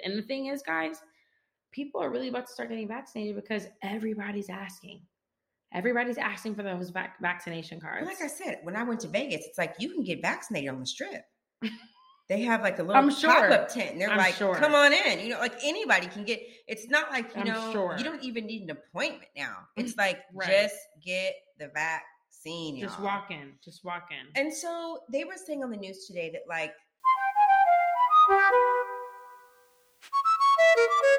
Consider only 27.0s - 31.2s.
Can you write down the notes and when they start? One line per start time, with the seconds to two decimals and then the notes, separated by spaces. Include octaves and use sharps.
27.04 C6
27.17 G5
27.35 G#5
27.47 G5
27.66 F5
27.96 B5
28.09 D#6
28.28 G4
28.51 B4
30.13 C#6
30.25 E6
30.39 C#6
30.58 E5
30.76 A#4
30.90 D6
31.02 C#5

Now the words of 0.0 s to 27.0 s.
And the thing is, guys, people are really about to start getting vaccinated because everybody's asking. Everybody's asking for those vac- vaccination cards. like I said, when I went to Vegas, it's like you can get vaccinated on the strip. They have like a little I'm sure. pop-up tent. And they're I'm like, sure. come on in. You know, like anybody can get it's not like, you I'm know, sure. you don't even need an appointment now. It's like Right. just get the vaccine. just y'all. walk in. Just walk in. And so they were saying on the news today that like